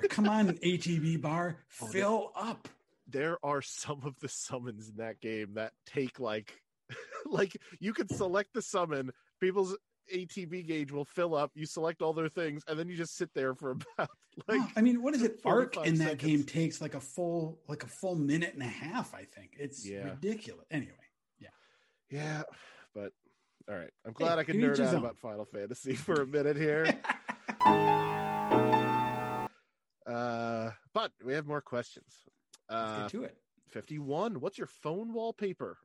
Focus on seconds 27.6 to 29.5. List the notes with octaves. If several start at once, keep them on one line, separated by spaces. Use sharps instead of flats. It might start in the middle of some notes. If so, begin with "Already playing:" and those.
B5
G#2 D#3 G#3 A5
G#5
B2 A3 D#4 A5
A5